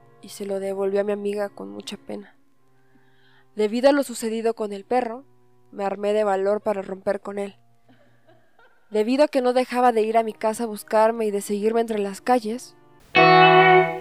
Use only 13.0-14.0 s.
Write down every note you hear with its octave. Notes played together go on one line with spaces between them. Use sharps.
E3 F#4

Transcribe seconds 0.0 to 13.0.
y se lo devolvió a mi amiga con mucha pena. Debido a lo sucedido con el perro, me armé de valor para romper con él. Debido a que no dejaba de ir a mi casa a buscarme y de seguirme entre las calles,